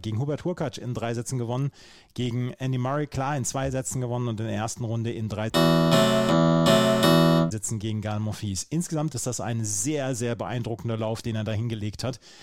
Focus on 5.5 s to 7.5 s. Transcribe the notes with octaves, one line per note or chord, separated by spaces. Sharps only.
E2 F#4
C3 F#3 A3
E2
C3 F#3 A3
E2 F#4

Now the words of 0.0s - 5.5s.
Gegen Hubert Hurkacz in drei Sätzen gewonnen. Gegen Andy Murray klar in zwei Sätzen gewonnen und in der ersten Runde in drei